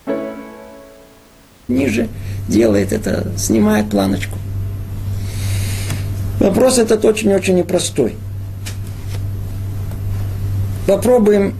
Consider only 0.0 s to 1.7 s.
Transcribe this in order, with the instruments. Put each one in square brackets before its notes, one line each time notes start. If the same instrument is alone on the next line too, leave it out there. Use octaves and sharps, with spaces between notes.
[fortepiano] A3 C#4 E4 A4 B4 C#5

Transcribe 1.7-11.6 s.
ниже делает это, снимает планочку. Вопрос этот очень-очень непростой. Попробуем